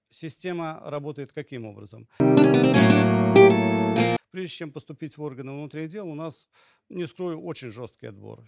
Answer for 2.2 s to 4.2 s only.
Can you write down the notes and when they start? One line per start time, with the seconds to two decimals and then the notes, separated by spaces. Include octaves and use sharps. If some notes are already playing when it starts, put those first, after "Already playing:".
Already playing: C3 D#3 G3
2.37 D4
2.44 C#4
2.54 B3
2.64 C4
2.74 A2 F#3 A#3 C#4
2.90 D4
3.36 G4
3.50 A4
3.96 A#2 F3 A#3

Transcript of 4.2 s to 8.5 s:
Прежде чем поступить в органы внутренних дел, у нас, не скрою, очень жесткий отбор.